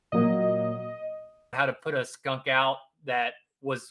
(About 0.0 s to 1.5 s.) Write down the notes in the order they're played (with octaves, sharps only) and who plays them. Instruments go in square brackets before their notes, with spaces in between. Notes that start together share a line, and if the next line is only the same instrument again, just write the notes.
[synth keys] A#2 F#3 A#3 D#5